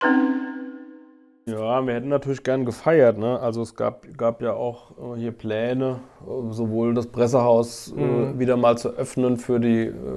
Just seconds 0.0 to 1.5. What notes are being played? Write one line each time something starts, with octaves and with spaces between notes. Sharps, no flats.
C4 C#4 D#4 B4 C6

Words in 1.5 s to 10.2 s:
Ja, wir hätten natürlich gern gefeiert. Ne? Also es gab, gab ja auch äh, hier Pläne, äh, sowohl das Pressehaus äh, mhm. wieder mal zu öffnen für die, äh,